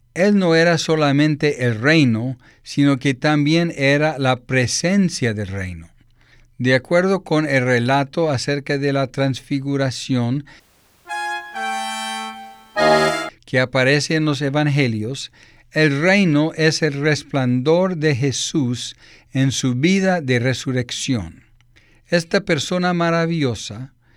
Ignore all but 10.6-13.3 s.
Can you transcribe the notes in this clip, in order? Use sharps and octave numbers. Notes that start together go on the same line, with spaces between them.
F4 G#5
A3 G5
D#2 E4 D#5 F5 G#5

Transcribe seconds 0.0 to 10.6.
él no era solamente el reino, sino que también era la presencia del reino. De acuerdo con el relato acerca de la transfiguración